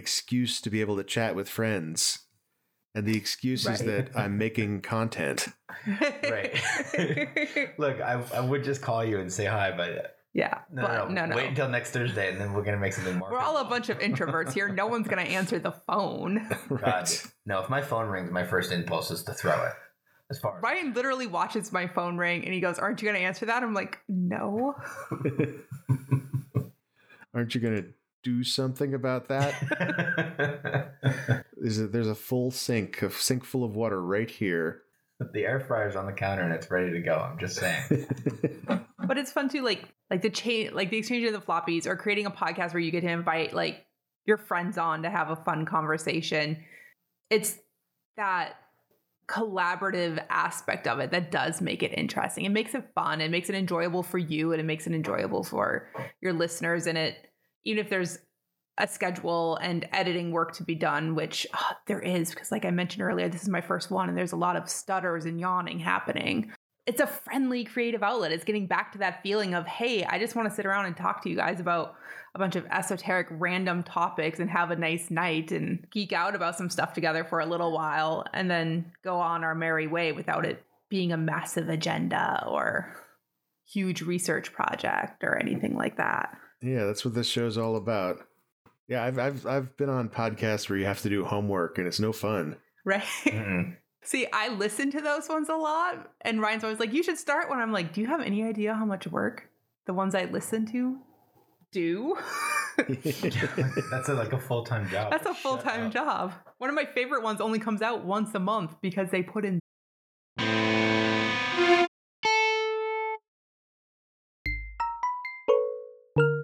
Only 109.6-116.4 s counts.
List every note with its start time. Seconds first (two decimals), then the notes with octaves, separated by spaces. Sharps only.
110.39 A2 B3 C4
111.51 F4
112.25 A4
114.46 G#1 C7
114.80 A#5 E6
115.03 B5
115.25 C7
115.48 A4 B4 C#5 C#6
116.16 D3 A#4 F6